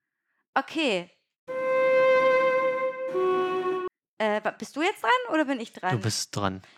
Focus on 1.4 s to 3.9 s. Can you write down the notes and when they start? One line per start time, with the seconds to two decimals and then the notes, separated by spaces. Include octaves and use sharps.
1.53 C5
3.13 F#4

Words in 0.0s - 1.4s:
Okay.